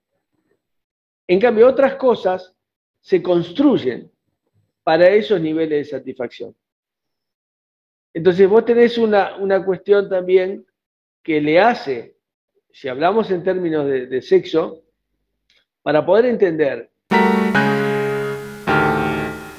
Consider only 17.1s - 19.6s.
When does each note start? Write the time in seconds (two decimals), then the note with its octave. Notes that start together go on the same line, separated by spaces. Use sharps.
17.11 G3 A3 F#4 A#4 A#5 B6
17.54 C#3 G#3 G#5 F#6 G6 A#6
18.67 A1 D2 D#3 G4 A4 F6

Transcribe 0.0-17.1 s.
En cambio, otras cosas se construyen para esos niveles de satisfacción. Entonces vos tenés una, una cuestión también que le hace, si hablamos en términos de sexo, para poder entender